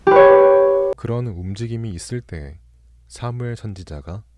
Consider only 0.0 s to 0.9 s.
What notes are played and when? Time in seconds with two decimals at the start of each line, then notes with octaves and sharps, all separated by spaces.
0.07 G4
0.11 B4
0.16 C#5